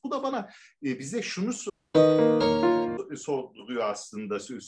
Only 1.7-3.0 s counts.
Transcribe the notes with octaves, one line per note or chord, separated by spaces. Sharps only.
D#3 B4 D#5
A#3
A#3 A#4 C#5
F4